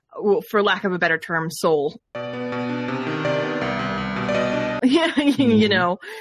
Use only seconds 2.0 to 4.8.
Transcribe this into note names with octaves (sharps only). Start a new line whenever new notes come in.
B2 D5
B3
B2
D4
C3
D#3
C3 D5
B3
C2
C2
C2
B2
D5
B2 D#5
D4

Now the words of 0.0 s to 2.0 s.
for lack of a better term, soul.